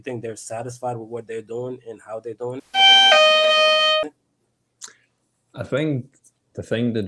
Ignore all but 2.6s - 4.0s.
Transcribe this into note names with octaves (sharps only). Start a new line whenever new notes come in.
G5
D#5
D#5